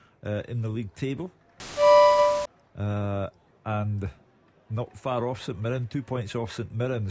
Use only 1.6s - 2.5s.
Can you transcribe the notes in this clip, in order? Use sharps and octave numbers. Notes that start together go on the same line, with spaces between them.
D5 B5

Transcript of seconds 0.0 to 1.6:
uh, in the league table.